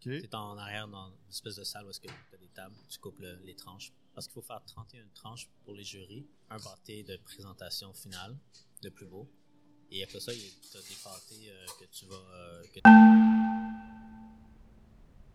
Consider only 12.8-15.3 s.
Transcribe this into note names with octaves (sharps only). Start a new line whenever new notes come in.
A3 A5